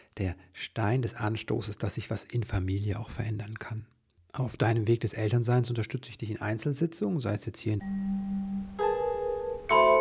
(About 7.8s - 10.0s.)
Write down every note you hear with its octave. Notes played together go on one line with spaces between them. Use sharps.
G3
G#4 A#4 B4 G#5 A5
A3 E4 F#4 A4 C5 B5 C6 C#7